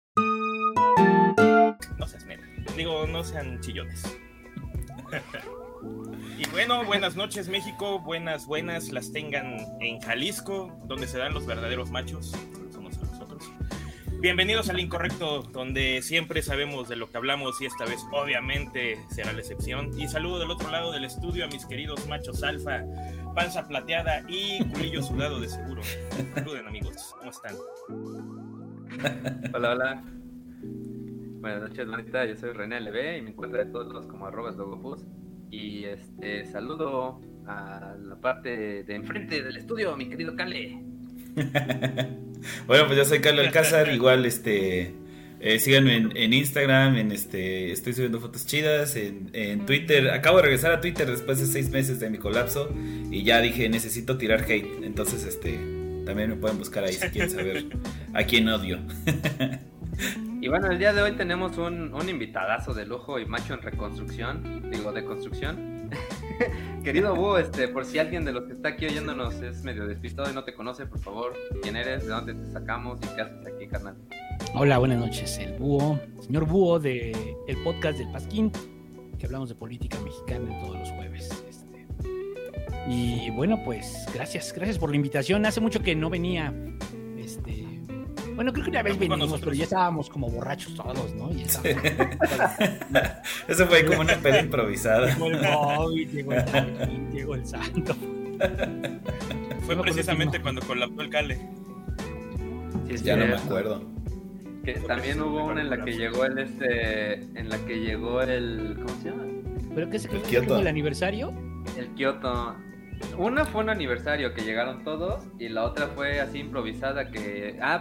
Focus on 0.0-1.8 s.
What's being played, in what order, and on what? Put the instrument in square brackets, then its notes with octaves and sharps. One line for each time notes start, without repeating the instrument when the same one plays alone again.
[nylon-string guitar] A3 [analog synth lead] D#6
[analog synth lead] B4 [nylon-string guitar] E5
[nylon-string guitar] F3 G3 A#3 [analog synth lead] A5
[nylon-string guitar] A3 D4 A4 [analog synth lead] F5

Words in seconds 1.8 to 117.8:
no seas mera. Digo, no sean chillones. y bueno, buenas noches México, buenas, buenas las tengan en Jalisco, donde se dan los verdaderos machos. Bienvenidos al Incorrecto, donde siempre sabemos de lo que hablamos y esta vez obviamente será la excepción. Y saludo del otro lado del estudio a mis queridos machos alfa, panza plateada y culillo sudado de seguro. Saluden amigos, ¿cómo están? Hola, hola. Buenas noches, bonita. Yo soy René LB y me encuentro de todos los como arrobas logopus. Y este saludo a la parte de enfrente del estudio, mi querido Cale. Bueno, pues yo soy Carlos Alcázar, igual este eh, síganme en, en Instagram, en este estoy subiendo fotos chidas, en, en Twitter, acabo de regresar a Twitter después de seis meses de mi colapso y ya dije necesito tirar hate, entonces este también me pueden buscar ahí si quieren saber a quién odio. Y bueno, el día de hoy tenemos un, un invitadazo de lujo y macho en reconstrucción, digo, de construcción. Querido Búho, este, por si alguien de los que está aquí oyéndonos es medio despistado y no te conoce, por favor, ¿quién eres? ¿De dónde te sacamos? ¿Y qué haces aquí, carnal? Hola, buenas noches. El búho, señor búho de el podcast del Pasquín, que hablamos de política mexicana todos los jueves. este. Y bueno, pues gracias, gracias por la invitación. Hace mucho que no venía. Bueno, creo que una vez venimos, nosotros. pero ya estábamos como borrachos todos, ¿no? Ya estábamos- Eso fue como una peda improvisada. Llegó el COVID, llegó el llegó el santo. Fue No, precisamente no. cuando colapsó el Cale. Sí, es Ya no me cierto. acuerdo. Que también hubo una en la que llegó el este, en la que llegó el, ¿cómo se llama? ¿Pero qué se cree que Kioto. es el aniversario? El Kioto. Una fue un aniversario que llegaron todos y la otra fue así improvisada que, ah,